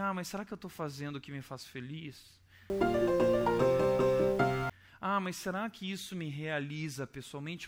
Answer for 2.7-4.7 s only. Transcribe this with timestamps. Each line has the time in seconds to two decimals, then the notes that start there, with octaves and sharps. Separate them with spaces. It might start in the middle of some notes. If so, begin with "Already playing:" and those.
Already playing: G3
2.81 A#2 F5
2.94 D5
3.01 F3
3.07 C5
3.20 A#2 C5
3.33 D5
3.41 F3
3.46 A#4
3.59 C3 C5
3.79 G3 C5
3.99 C3 C5
4.19 G3
4.39 C3 F5